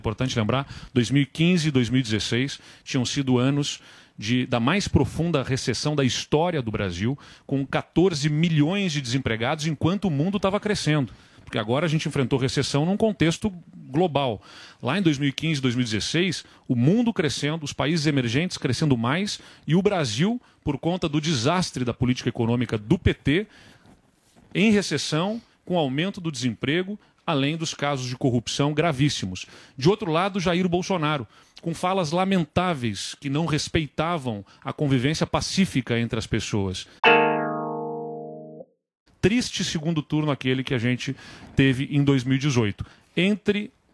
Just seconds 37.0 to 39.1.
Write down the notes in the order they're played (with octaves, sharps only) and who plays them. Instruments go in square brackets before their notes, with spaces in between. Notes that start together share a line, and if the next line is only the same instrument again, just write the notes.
[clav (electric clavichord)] D#3 G#3 A#3 A4 F#5 A5